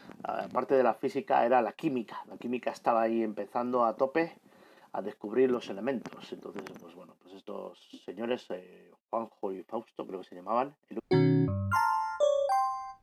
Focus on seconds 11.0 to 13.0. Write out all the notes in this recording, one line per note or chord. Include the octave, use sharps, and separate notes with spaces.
B2 D#3 C#4 F#4
G2
A5 A#5 C6 F6
C#5 D5
G5 C6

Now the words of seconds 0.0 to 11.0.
aparte de la física, era la química. La química estaba ahí empezando a tope a descubrir los elementos. Entonces, pues bueno, pues estos señores, eh, Juanjo y Fausto, creo que se llamaban, el